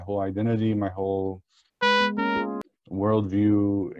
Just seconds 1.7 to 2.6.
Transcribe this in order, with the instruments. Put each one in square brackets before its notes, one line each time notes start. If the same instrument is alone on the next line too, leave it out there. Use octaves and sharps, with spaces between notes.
[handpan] G#3 [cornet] B4
[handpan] G#3 B3
[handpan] A#3 C#4 [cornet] A#4
[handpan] F4 G#4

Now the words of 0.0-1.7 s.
whole identity, my whole